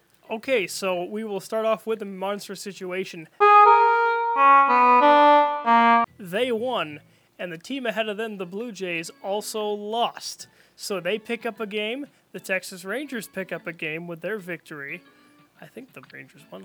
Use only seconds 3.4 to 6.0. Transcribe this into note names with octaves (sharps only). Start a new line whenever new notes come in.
G#4
A#4
C#4
B3
D4
A#3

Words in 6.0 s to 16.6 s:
They won, and the team ahead of them, the Blue Jays, also lost. So they pick up a game. The Texas Rangers pick up a game with their victory. I think the Rangers won.